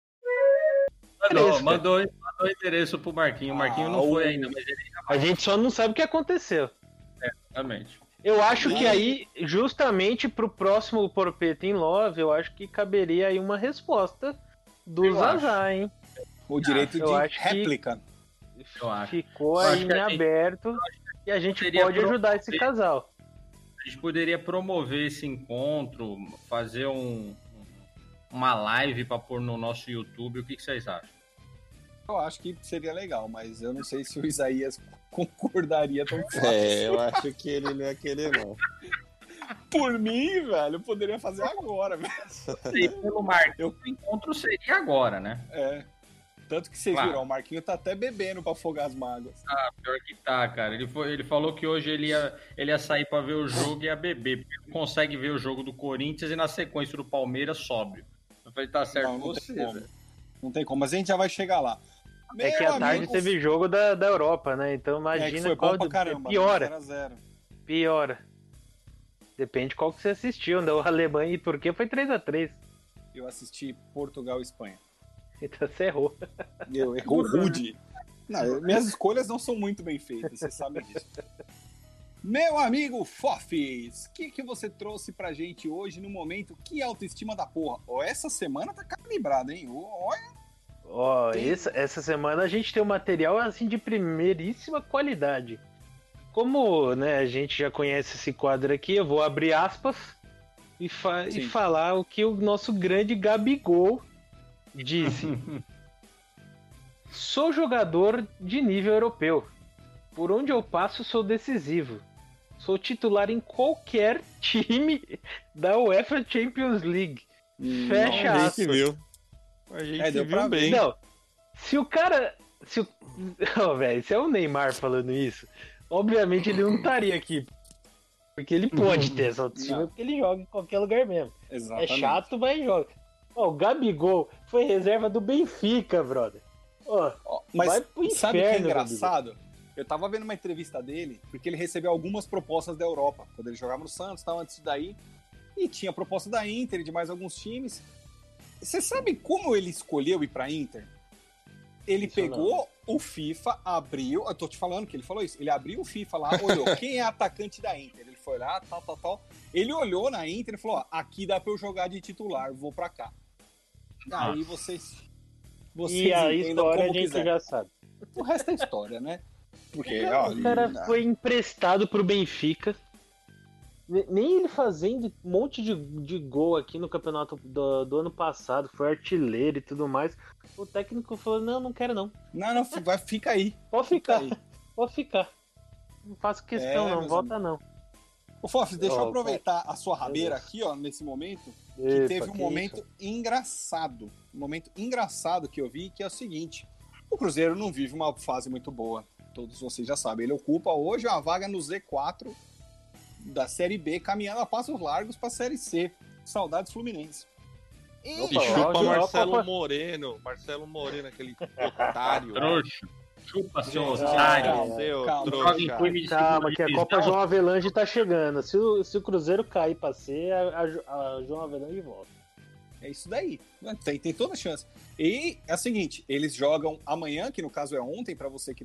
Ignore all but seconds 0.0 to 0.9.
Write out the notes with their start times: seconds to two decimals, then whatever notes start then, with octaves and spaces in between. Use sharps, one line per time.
0.24 B4
0.37 C#5
0.53 D#5
0.67 C#5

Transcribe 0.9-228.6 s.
Mandou, cara. mandou, mandou endereço pro Marquinho. O Marquinho Ah, não foi o- ainda, mas ele A gente só não sabe o que aconteceu. exatamente. Eu acho que aí, justamente pro próximo Porpeta em Love, eu acho que caberia aí uma resposta do Eu Zazá, hein? O direito eu de acho que- réplica. Eu acho. ficou Eu aí acho em a gente- aberto e a gente pode ajudar esse casal. A gente poderia promover esse encontro, fazer um, uma live para pôr no nosso YouTube. O que, que vocês acham? Eu acho que seria legal, mas eu não sei se o Isaías concordaria tão fácil. É, eu acho que ele não ia querer, não. Por mim, velho, eu poderia fazer agora, velho. E pelo Marquinhos, o encontro seria agora, né? É. Tanto que vocês Claro. viram, o Marquinho tá até bebendo pra afogar as mágoas. Ah, pior que tá, cara. Ele, foi, ele falou que hoje ele ia, ele ia sair pra ver o jogo e ia beber, porque não consegue ver o jogo do Corinthians e na sequência do Palmeiras sóbrio. Eu falei, tá certo Não, não você, tem como. velho. Não tem como, mas a gente já vai chegar lá. É que Meu à tarde teve jogo da, da Europa, né? Então é que imagina foi qual pra caramba. piora, 0 a 0 piora. Depende qual que você assistiu, né? O Alemanha e Turquia foi 3x3. Eu assisti Portugal e Espanha. Então você errou. Eu errou rude. Não, eu- minhas escolhas não são muito bem feitas, você sabe disso. Meu amigo Fofis, o que, que você trouxe pra gente hoje no momento? Que autoestima da porra. Ó, essa semana tá calibrada, hein? Olha, Ó, Tem- essa, essa semana a gente tem um material assim de primeiríssima qualidade. Como né, a gente já conhece esse quadro aqui, eu vou abrir aspas e, fa- e Sim. falar o que o nosso grande Gabigol disse. Sou jogador de nível europeu. Por onde eu passo, sou decisivo. Sou titular em qualquer time da UEFA Champions League. Fecha a aspas. gente viu. A gente É, deu viu bem. Não, se o cara. Se o. Ô, velho, se é o Neymar falando isso, obviamente ele não estaria aqui. Porque ele pode ter essa autoestima, Não. porque ele joga em qualquer lugar mesmo. Exatamente. É chato, mas joga. Ó, o Gabigol foi reserva do Benfica, brother. Ó, Vai Mas pro sabe o que é inferno, engraçado? Eu tava vendo uma entrevista dele, porque ele recebeu algumas propostas da Europa, quando ele jogava no Santos, tal, antes daí. E tinha proposta da Inter e de mais alguns times. Você sabe como ele escolheu ir pra Inter? Ele Isso pegou o FIFA, abriu. Eu tô te falando que ele falou isso. Ele abriu o FIFA lá, olhou quem é atacante da Inter. Ele foi lá, tal, tal, tal. Ele olhou na Inter e falou: ó, aqui dá pra eu jogar de titular, vou pra cá. Aí vocês. Vocês e a história a gente quiser. já sabe. O resto é história, né? Porque, O cara, ó, o cara foi emprestado pro Benfica. Ne- Nem ele fazendo um monte de, de gol aqui no campeonato do, do ano passado, foi artilheiro e tudo mais. O técnico falou: Não, não quero não. Não, não, vai, fica aí. Pode Fica ficar, aí. pode ficar. Não faço questão, É, não, volta não. Ô, Fofs, deixa eu Ó, aproveitar a sua rabeira aqui, ó, nesse momento, que Epa, teve um que momento isso? engraçado. Um momento engraçado que eu vi, que é o seguinte: o Cruzeiro não vive uma fase muito boa. Todos vocês já sabem. Ele ocupa hoje uma vaga no Z4 da Série B, caminhando a passos largos pra Série C. Saudades Fluminense. E, E chupa Marcelo Moreno. Marcelo Moreno, aquele otário. Trouxa. Chupa, seu otário. calma, Seu calma. Joga em trouxa. Calma, que a Copa. João Avelange tá chegando. Se o, se o Cruzeiro cair pra ser, a, a- a João Avelange volta. É isso daí. Tem, tem toda a chance. E é o seguinte: eles jogam amanhã, que no caso é ontem, para você que